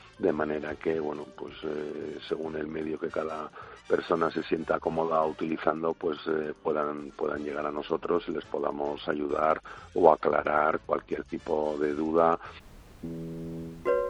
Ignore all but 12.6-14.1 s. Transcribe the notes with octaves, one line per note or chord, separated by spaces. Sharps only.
E2
F#4 B4 C#5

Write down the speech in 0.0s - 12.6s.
de manera que bueno pues eh, según el medio que cada persona se sienta cómoda utilizando pues eh, puedan puedan llegar a nosotros y les podamos ayudar o aclarar cualquier tipo de duda